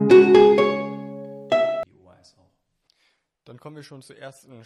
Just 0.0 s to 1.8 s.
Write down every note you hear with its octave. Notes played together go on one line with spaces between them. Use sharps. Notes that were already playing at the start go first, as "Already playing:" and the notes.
Already playing: C#3 G#3
F#4
G#4
C#5
E5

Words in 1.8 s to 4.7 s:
die OAS auch. Dann kommen wir schon zur ersten